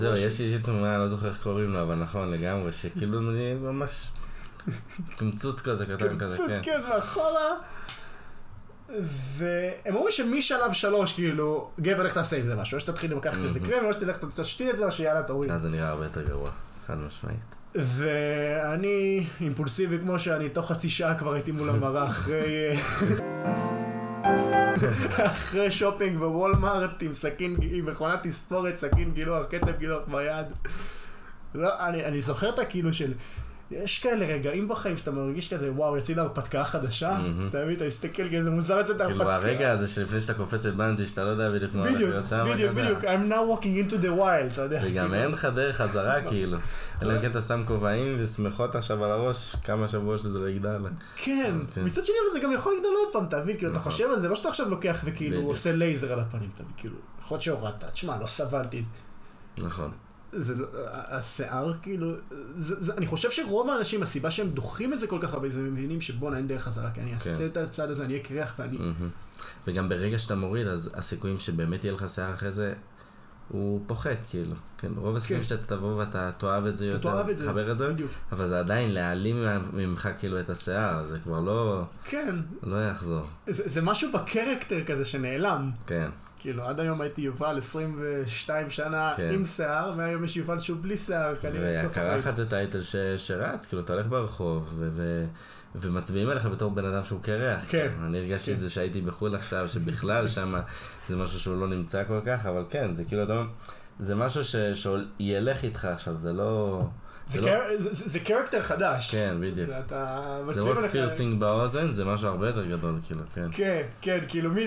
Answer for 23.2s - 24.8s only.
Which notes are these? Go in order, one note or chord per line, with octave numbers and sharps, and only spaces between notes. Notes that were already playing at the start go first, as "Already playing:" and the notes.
Already playing: D#3 G3 C4 F4
A#2 F3 A3
A2 G3 C4 G5
G4 G5